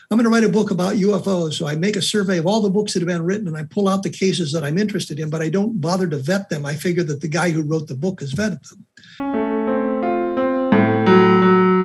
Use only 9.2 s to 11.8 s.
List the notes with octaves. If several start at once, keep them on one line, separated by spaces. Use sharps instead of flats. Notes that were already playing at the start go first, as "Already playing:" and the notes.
Already playing: C#4
A3
C4
F4
C4
A2
F#3
F#3